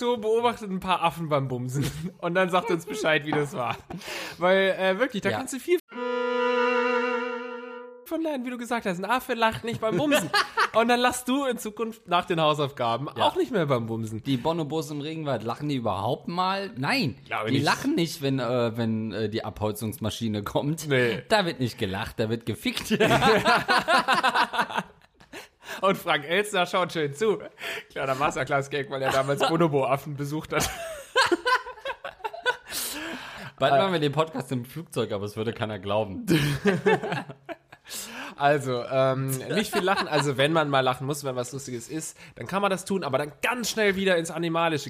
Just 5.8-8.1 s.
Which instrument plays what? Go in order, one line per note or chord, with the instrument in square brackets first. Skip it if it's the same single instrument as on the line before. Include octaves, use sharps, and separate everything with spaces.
[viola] B3 A#4